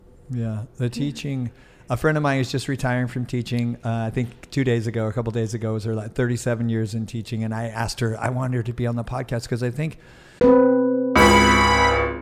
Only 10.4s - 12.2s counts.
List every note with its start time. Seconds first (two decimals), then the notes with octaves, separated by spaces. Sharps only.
10.41 C4 B4
11.16 G#1 C#2 B5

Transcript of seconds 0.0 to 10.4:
Yeah, the teaching. A friend of mine is just retiring from teaching. Uh, I think two days ago, a couple days ago, was her like 37 years in teaching, and I asked her. I wanted her to be on the podcast because I think